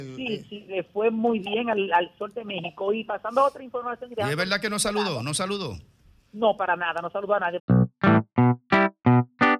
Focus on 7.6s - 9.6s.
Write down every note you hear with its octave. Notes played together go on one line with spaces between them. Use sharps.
B1
A2 E3 G3
B2
G3 E4 G4
B2
B3 D4 G4